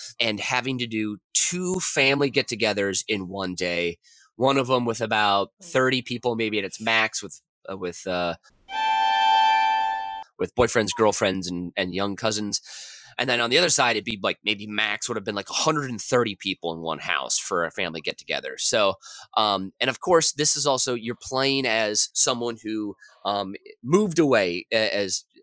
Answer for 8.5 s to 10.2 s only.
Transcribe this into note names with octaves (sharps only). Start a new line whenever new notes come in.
G5 A5